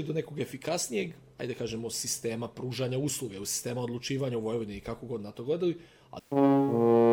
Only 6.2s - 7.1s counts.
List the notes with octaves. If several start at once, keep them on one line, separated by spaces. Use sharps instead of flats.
C#3
A#2